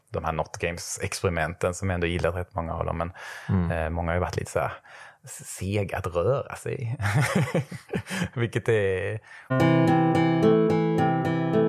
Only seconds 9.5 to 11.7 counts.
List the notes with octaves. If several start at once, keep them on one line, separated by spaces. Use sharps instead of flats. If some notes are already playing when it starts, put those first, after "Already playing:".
Already playing: C3
E3
C3
E3
A3
E3
C3
E3
A3